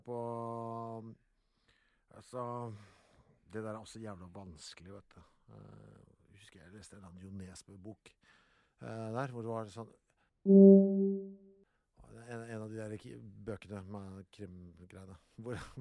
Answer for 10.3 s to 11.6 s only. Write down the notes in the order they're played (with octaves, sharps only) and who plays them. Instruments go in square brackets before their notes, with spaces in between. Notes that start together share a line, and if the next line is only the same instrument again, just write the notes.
[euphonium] G3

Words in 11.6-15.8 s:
en, en av de der bøkene med krimgreiene.